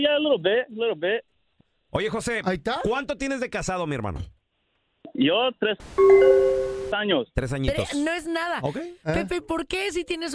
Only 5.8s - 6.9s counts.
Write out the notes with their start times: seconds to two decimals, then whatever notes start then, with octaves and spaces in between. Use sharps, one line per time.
5.98 G4
6.10 F#5
6.21 C5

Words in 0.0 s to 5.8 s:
yeah, a little bit, a little bit. Oye, José, Ahí está. ¿cuánto tienes de casado, mi hermano? Yo, tres